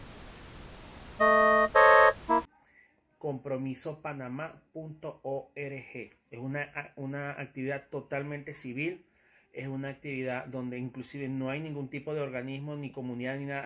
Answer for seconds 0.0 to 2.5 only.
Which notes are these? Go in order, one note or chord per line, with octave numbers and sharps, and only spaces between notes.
A3 D#5
A4 C5 C#5 D#5
A#3 E4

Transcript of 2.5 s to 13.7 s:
compromisopanamá.org. Es una, una actividad totalmente civil, es una actividad donde inclusive no hay ningún tipo de organismo ni comunidad ni nada,